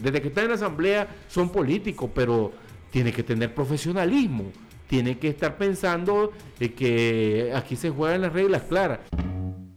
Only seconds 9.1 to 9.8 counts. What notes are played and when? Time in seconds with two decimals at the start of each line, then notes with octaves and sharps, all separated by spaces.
9.13 E2
9.18 F2
9.24 F#2